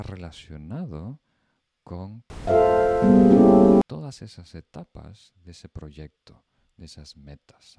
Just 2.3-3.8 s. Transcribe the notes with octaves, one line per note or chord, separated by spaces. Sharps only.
F4 A4 C5 E5 F5
G3 A#3 B3 G#4
A#3 C#4 E4 G4 A4